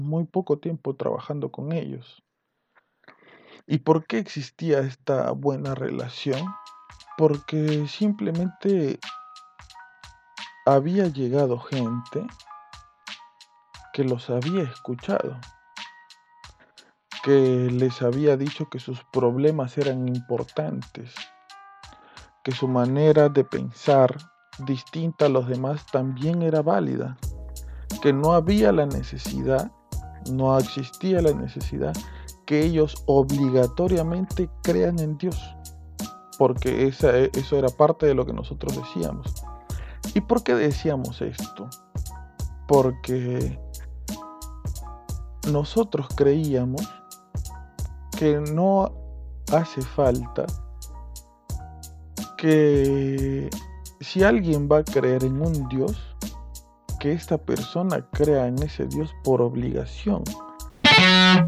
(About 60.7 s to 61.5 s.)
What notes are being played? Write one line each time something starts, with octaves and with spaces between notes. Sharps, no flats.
D4
A4
F#3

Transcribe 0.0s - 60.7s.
muy poco tiempo trabajando con ellos. ¿Y por qué existía esta buena relación? Porque simplemente había llegado gente que los había escuchado, que les había dicho que sus problemas eran importantes que su manera de pensar distinta a los demás también era válida, que no había la necesidad, no existía la necesidad que ellos obligatoriamente crean en Dios, porque esa, eso era parte de lo que nosotros decíamos. ¿Y por qué decíamos esto? Porque nosotros creíamos que no hace falta que si alguien va a creer en un Dios, que esta persona crea en ese Dios por obligación